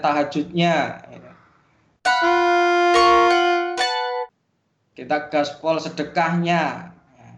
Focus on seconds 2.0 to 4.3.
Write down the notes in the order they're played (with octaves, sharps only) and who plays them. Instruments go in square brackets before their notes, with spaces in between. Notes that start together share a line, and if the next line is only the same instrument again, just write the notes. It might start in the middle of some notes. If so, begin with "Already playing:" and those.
[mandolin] F5 F#5 B5
[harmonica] F4
[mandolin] A#4 C#6
F#5
B4 F#5 A5